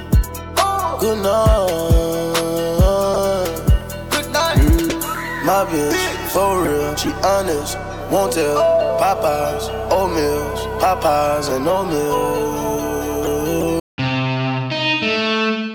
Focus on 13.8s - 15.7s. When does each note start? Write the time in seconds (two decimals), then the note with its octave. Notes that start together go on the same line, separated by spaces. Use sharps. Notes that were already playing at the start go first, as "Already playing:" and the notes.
13.99 C3
14.71 D#4
15.02 A3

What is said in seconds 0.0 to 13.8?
good night, good night. My bitch, for real, she honest, won't tell. Popeyes, oatmeals, Popeyes and oatmeal.